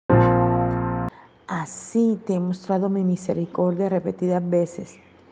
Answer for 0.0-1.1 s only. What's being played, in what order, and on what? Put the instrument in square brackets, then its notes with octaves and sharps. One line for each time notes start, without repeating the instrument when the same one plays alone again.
[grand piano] A#1 A#2 F3 C4